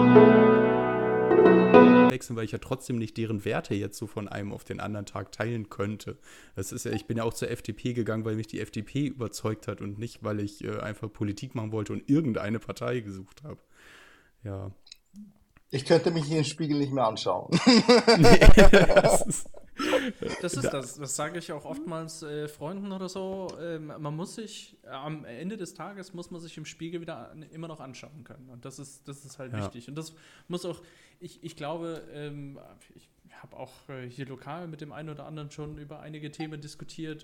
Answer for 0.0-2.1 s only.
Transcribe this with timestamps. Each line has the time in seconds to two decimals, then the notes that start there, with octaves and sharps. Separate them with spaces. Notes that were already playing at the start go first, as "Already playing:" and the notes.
Already playing: B1 B2 A3 B3 B4
0.15 A3 A4
1.31 F#4
1.38 A4
1.45 F#3 F#4
1.74 B3 B4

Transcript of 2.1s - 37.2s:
wechseln, weil ich ja trotzdem nicht deren Werte jetzt so von einem auf den anderen Tag teilen könnte. Das ist ja, ich bin ja auch zur FDP gegangen, weil mich die FDP überzeugt hat und nicht, weil ich äh, einfach Politik machen wollte und irgendeine Partei gesucht habe. Ja. Ich könnte mich hier im Spiegel nicht mehr anschauen. das ist das. Ist das. das sage ich auch oftmals äh, Freunden oder so. Ähm, man muss sich, äh, am Ende des Tages muss man sich im Spiegel wieder an, immer noch anschauen können. Und das ist, das ist halt ja. wichtig. Und das muss auch, ich, ich glaube, ähm, ich habe auch äh, hier lokal mit dem einen oder anderen schon über einige Themen diskutiert.